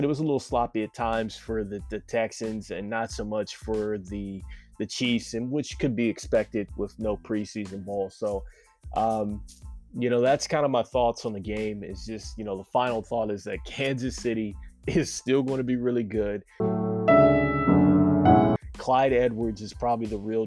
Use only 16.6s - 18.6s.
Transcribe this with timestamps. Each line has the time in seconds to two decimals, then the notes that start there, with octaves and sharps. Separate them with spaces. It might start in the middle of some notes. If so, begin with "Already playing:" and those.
Already playing: A2 F#3 A3
17.08 D2 C#3 G#3 D4 E5
17.67 F#1 F#2 D3 A3
18.25 B1 A2 G#3 C#4 E4 F#5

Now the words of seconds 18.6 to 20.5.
Clyde Edwards is probably the real